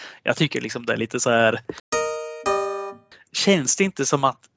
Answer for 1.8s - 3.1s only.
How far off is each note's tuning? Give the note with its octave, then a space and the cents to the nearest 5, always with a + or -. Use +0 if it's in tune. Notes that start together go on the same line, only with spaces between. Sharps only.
A#4 +0 D#5 -5
G3 +10 D#5 -15